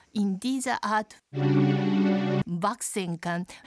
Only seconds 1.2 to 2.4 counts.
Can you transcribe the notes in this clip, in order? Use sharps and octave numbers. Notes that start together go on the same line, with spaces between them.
C#3 G3 D4 F#4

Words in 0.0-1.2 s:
in dieser Art